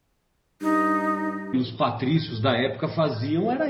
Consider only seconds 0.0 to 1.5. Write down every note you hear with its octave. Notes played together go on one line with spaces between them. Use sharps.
G2 D#4